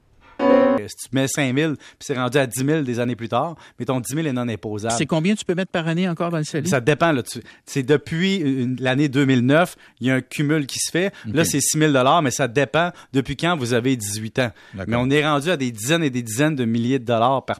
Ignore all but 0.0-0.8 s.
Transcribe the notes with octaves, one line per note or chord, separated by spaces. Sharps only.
B3 C#4
C4
C4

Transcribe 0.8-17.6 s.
si tu mets 5 000 puis c'est rendu à 10 000 des années plus tard, mais ton 10 000 est non imposable. C'est combien tu peux mettre par année encore dans le CELI? Ça dépend. Là, c'est depuis l'année 2009, il y a un cumul qui se fait. Là, c'est 6 000 mais ça dépend depuis quand vous avez 18 ans. Mais on est rendu à des dizaines et des dizaines de milliers de dollars par